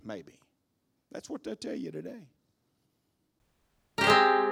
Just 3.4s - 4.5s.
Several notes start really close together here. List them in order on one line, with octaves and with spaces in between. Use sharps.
A#4 G4 C5 G#3 C4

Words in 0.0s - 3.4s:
maybe. That's what they tell you today.